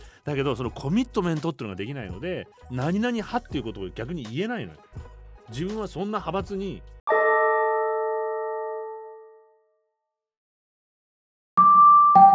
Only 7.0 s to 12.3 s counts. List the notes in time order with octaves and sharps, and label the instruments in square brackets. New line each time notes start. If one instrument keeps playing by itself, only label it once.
[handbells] A4 D#5 A5 D6
[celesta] D6
G5